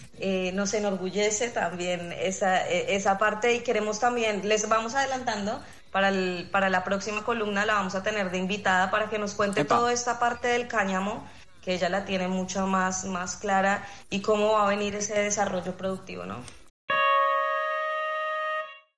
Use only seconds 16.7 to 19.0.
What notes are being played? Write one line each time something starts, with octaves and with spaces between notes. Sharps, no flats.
C#5 D#5